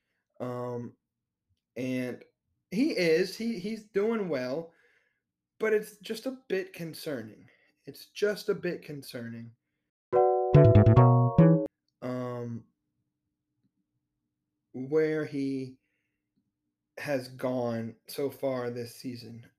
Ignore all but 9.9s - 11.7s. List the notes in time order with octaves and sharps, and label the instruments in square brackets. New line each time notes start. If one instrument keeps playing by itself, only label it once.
[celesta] F#4 B4 D5 F#5
[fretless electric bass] D3 [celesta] F#4 B4 E5
[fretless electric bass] A2
G#2
A2
[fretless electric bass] B2 [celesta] A#4 C#5 F5 A#5 C#6
[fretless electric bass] E3 [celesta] D#4 G#4 C#5